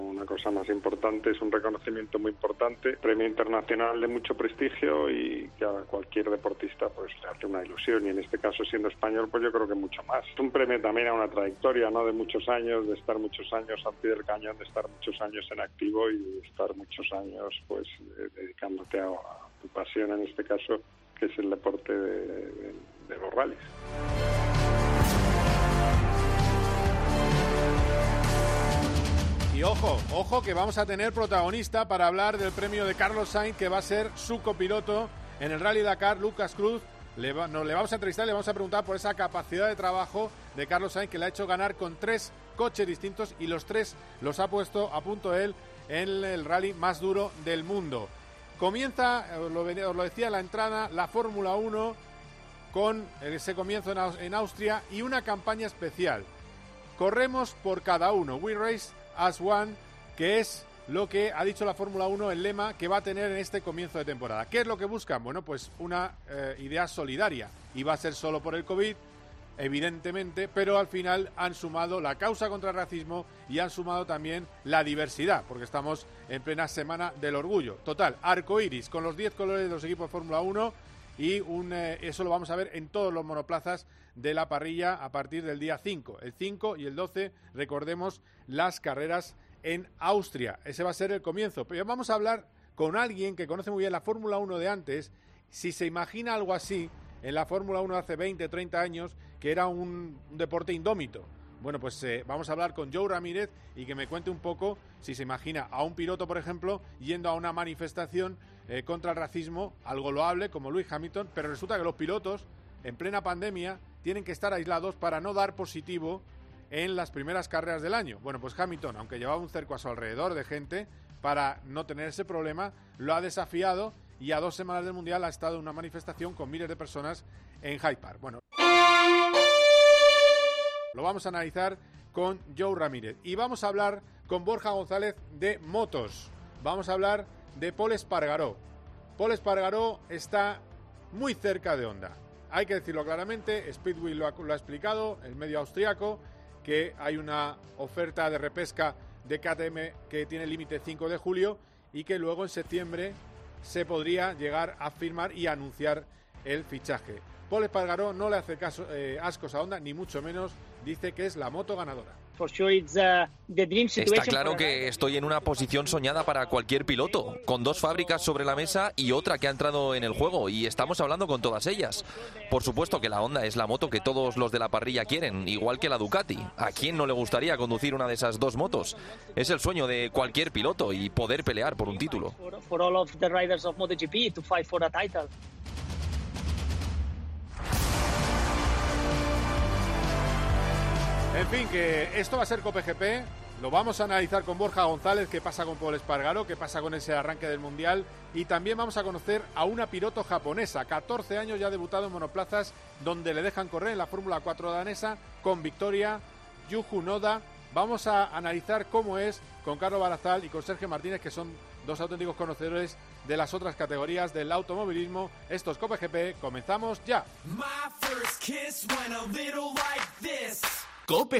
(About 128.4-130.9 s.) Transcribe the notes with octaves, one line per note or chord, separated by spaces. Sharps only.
F4 D6
D5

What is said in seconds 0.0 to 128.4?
Una cosa más importante, es un reconocimiento muy importante, premio internacional de mucho prestigio y que a cualquier deportista pues le hace una ilusión y en este caso siendo español pues yo creo que mucho más. Es un premio también a una trayectoria, ¿no? De muchos años, de estar muchos años al pie del cañón, de estar muchos años en activo y de estar muchos años pues dedicándote a tu pasión en este caso, que es el deporte de, los rallies. Y ojo, ojo que vamos a tener protagonista para hablar del premio de Carlos Sainz, que va a ser su copiloto en el Rally Dakar, Lucas Cruz. Le le vamos a entrevistar, le vamos a preguntar por esa capacidad de trabajo de Carlos Sainz que le ha hecho ganar con tres coches distintos y los tres los ha puesto a punto él en el rally más duro del mundo. Comienza, os lo, decía la entrada, la Fórmula 1 con ese comienzo en Austria y una campaña especial. Corremos por cada uno. We race as one, que es lo que ha dicho la Fórmula 1, el lema que va a tener en este comienzo de temporada. ¿Qué es lo que buscan? Bueno, pues una eh, idea solidaria. Y va a ser solo por el COVID, evidentemente, pero al final han sumado la causa contra el racismo y han sumado también la diversidad, porque estamos en plena semana del orgullo. Total, arco iris con los 10 colores de los equipos Fórmula 1 y un, eh, eso lo vamos a ver en todos los monoplazas de la parrilla a partir del día 5. El 5 y el 12, recordemos, las carreras en Austria. Ese va a ser el comienzo. Pero vamos a hablar con alguien que conoce muy bien la Fórmula 1 de antes, si se imagina algo así en la Fórmula 1 hace 20, 30 años, que era un, deporte indómito, Bueno, pues eh, vamos a hablar con Joe Ramírez y que me cuente un poco si se imagina a un piloto, por ejemplo, yendo a una manifestación eh, contra el racismo, algo loable como Luis Hamilton, pero resulta que los pilotos en plena pandemia tienen que estar aislados para no dar positivo en las primeras carreras del año. Bueno, pues Hamilton, aunque llevaba un cerco a su alrededor de gente, para no tener ese problema, lo ha desafiado y a dos semanas del Mundial ha estado una manifestación con miles de personas en Hyde Park. Bueno,